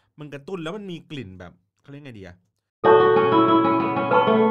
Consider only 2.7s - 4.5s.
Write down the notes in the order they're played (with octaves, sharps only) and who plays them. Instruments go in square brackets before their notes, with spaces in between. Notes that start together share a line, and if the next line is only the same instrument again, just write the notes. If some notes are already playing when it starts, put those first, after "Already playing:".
[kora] F#4 [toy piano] A4 C#5 A5 C#6
[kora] F#4
C#4
E4
E4
C#4
B3
C#4
[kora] B3 [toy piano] B4 A5 C#6
[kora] A3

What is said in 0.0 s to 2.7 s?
มันกระตุ้นแล้วมันมีกลิ่นแบบเขาเรียกไงดีอะ